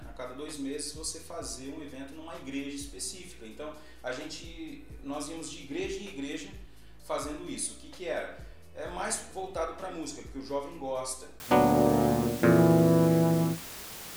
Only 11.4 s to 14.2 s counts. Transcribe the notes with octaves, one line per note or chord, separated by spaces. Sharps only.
D2 A#2 F#3 B3 D4
F2 A#2 E3